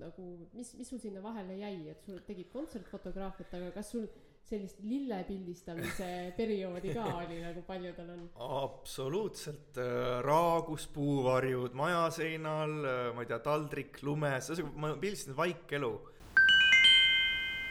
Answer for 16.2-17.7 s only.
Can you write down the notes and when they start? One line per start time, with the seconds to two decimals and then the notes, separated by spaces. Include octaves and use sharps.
16.37 G6
16.49 F#7
16.61 D#7
16.72 C7
16.84 G7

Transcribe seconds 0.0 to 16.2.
nagu, mis, mis sul sinna vahele jäi, et sul tegid kontsertfotograafiat, aga kas sul sellist lillepildistamise perioodi ka oli, nagu paljudel on? absoluutselt, äh, raagus puuvarjud maja seinal, äh, ma ei tea, taldrik lumes, ma pildistasin vaikelu.